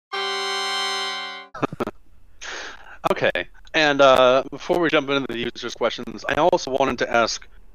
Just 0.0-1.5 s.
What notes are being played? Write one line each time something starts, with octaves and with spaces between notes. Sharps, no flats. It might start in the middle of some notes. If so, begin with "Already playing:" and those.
G3 C#4 G4 F#5 C6